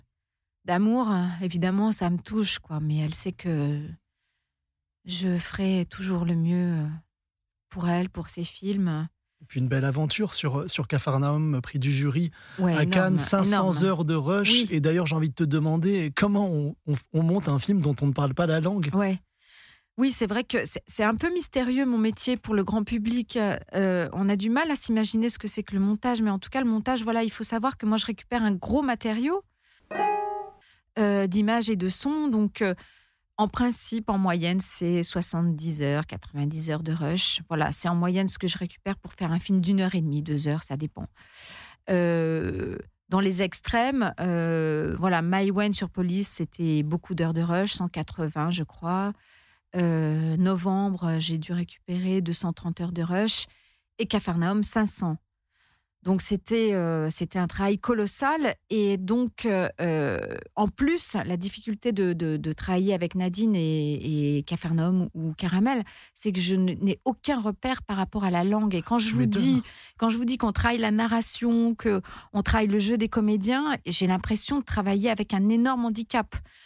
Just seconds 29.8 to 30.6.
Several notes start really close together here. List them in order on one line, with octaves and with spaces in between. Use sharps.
D#5 G4 G#4